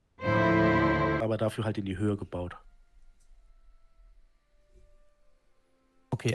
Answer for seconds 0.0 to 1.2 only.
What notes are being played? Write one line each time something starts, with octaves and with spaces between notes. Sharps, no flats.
D#2 A2 D3 F3 E4 C5